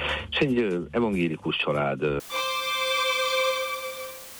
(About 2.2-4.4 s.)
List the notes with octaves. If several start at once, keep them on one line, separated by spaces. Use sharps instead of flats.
C5 D6